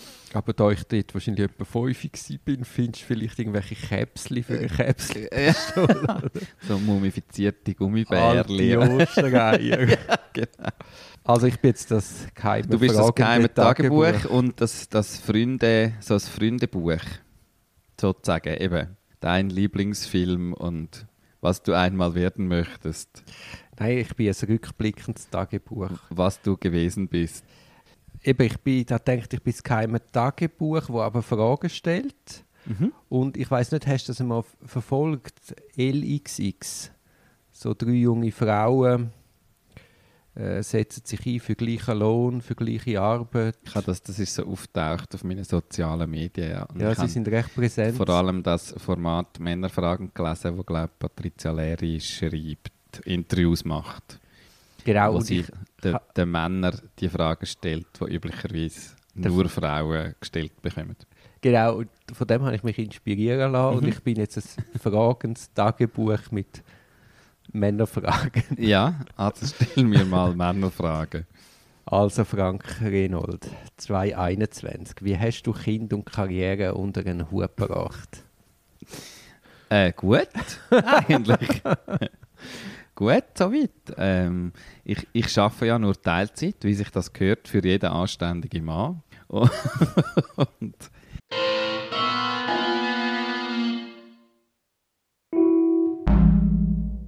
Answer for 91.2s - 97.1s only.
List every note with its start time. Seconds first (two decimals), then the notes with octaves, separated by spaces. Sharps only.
91.32 A2 A#4 C5
91.92 B3 A#4 F5 C6 C#6 E6
92.48 A#3 F4 D5 G#5
95.33 E4 F#4
96.07 A1 E3 G3 G#3